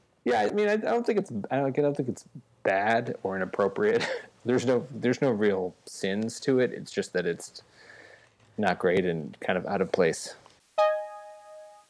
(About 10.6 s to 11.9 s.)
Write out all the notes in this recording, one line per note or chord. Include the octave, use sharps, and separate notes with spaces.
D#5 G#5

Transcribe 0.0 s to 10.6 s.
Yeah, I mean, I, I don't think it's I don't, I don't think it's bad or inappropriate. there's no there's no real sins to it. It's just that it's not great and kind of out of place.